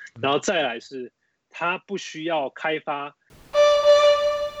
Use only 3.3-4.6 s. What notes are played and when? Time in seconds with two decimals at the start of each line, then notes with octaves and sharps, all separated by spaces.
3.54 D5
3.85 D5